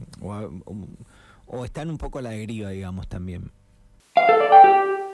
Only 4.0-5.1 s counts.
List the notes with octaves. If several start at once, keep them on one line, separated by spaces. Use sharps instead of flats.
F5
A4
D5
G5
G4